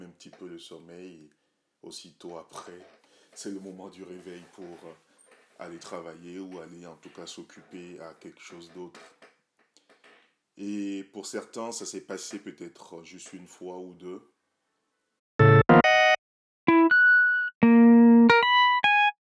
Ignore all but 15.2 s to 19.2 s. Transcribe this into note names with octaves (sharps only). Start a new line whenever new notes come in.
A2 C#3 A4
D#3 F3 A#3 B3 F4
D#5 F#5
E4
F#6
A#3
A#4
B5
G#5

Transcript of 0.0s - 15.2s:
un petit peu de sommeil. Et aussitôt après, c'est le moment du réveil pour aller travailler ou aller en tout cas s'occuper à quelque chose d'autre. Et pour certains, ça s'est passé peut-être juste une fois ou deux.